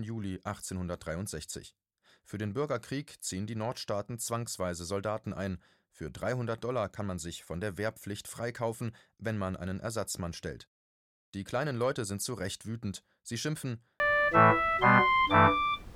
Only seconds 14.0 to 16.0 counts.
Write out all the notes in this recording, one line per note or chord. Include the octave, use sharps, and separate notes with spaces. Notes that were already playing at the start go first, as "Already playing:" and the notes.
Already playing: D5
A2 E3 A3 E5
B2 G3 B3 C6
G2 E3 A3 D6